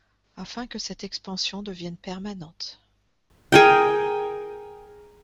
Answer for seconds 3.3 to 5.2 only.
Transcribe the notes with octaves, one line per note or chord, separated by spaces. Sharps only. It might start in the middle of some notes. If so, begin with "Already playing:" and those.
G#4 A#4 G5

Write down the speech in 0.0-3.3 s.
Afin que cette expansion devienne permanente.